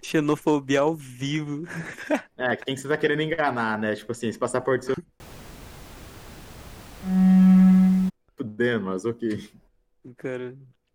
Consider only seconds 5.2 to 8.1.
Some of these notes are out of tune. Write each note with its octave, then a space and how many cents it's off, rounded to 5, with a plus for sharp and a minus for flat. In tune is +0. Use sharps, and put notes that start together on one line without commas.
F#3 +15